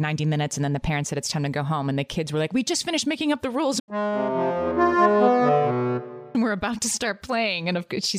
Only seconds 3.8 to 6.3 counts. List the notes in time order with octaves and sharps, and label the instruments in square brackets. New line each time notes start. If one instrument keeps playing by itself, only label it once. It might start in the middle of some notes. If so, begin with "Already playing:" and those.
[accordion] G#3
C3
F3
E2
F4
G#3
B3
D3
B2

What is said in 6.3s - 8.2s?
and we're about to start playing. And of course, she